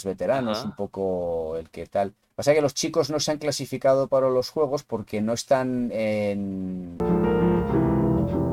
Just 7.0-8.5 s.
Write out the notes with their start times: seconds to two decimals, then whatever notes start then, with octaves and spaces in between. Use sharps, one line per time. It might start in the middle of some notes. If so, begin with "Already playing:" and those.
Already playing: A#1 A4
7.09 G#2 F3
7.24 A#1 A#4
7.39 G#2 F3
7.55 C#2
7.69 C3 E3
7.85 C#2
8.01 C3 E3
8.15 F1
8.32 C3 E3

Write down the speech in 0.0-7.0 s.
veterano, es un poco el que tal. Pasa que los chicos no se han clasificado para los juegos porque no están en,